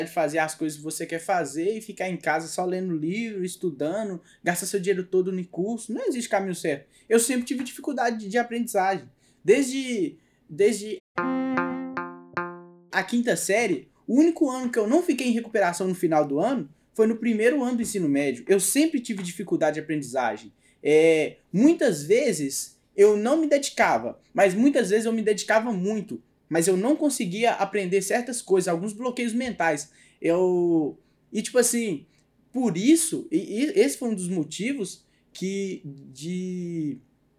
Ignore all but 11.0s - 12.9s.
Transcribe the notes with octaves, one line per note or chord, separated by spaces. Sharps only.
F3 C4
F3
F3
F3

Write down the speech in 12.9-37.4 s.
a quinta série, o único ano que eu não fiquei em recuperação no final do ano foi no primeiro ano do ensino médio. Eu sempre tive dificuldade de aprendizagem. É, muitas vezes eu não me dedicava, mas muitas vezes eu me dedicava muito, mas eu não conseguia aprender certas coisas, alguns bloqueios mentais. Eu. E tipo assim, por isso, e, e esse foi um dos motivos que de,